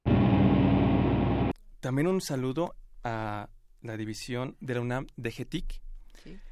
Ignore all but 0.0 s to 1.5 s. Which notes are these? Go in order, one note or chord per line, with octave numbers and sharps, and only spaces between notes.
B1 G2 A#2 C#3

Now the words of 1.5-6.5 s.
también un saludo a la división de la UNAM de GETIC.